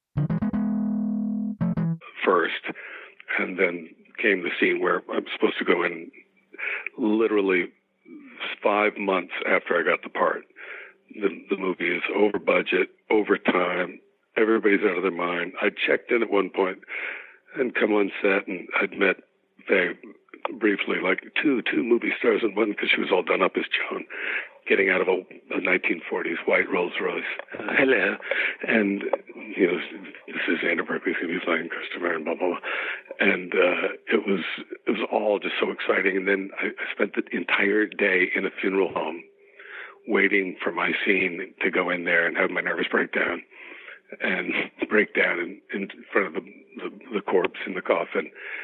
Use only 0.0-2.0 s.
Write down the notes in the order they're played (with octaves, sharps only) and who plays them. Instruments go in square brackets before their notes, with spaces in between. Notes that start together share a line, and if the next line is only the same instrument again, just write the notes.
[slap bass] D3 F3
E3 G#3
G#3 B3
G#3 B3
F3 A3
E3 G#3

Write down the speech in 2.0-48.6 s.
first and then came the scene where i'm supposed to go in literally five months after i got the part. The the movie is over budget over time everybody's out of their mind. I checked in at one point and come on set and i'd met Faye briefly, like two two movie stars in one, because she was all done up as Joan, getting out of a, a 1940s white Rolls Royce. Uh, hello, and you know this is Xander Berkeley's going to be flying Christopher and blah blah blah, and uh, it was it was all just so exciting. And then I, I spent the entire day in a funeral home, waiting for my scene to go in there and have my nervous breakdown and break down in, in front of the, the, the corpse in the coffin.